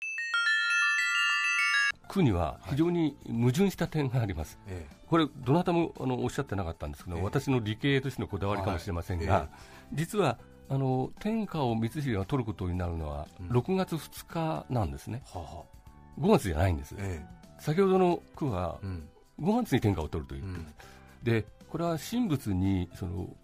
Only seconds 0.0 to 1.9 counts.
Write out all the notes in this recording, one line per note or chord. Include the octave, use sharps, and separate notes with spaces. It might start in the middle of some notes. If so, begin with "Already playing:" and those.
E7
A#6
F6
A6
E7
D6
B6
F7
D6
E7
C#7
G#6